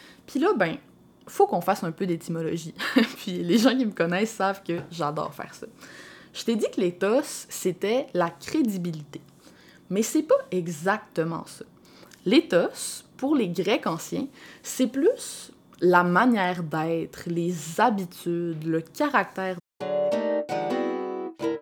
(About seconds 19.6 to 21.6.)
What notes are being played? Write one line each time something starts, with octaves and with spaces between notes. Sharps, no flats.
D3 F#3 G#4
A3 A#3 D4 D#4 G4
D#3 F3 G#3 D4 G4 F#5
G3 B3 C4 E4 F#4 G#4
D2 A2 E4 A#4